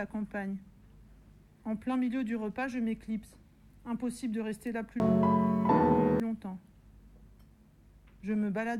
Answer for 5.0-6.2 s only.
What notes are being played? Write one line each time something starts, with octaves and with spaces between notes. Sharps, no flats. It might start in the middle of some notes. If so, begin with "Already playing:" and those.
Already playing: F#2 C#3 F#3 A3
B5
B5
E1 D#2 D#3 G#3 B3 A5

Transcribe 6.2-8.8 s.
longtemps. Je me balade